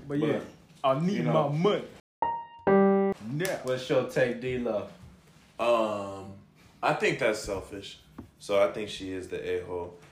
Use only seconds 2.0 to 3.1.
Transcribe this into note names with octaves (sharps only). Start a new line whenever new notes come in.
A#5
G3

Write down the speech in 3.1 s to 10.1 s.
now. What's your take, D Love? Um, I think that's selfish. So I think she is the a hole.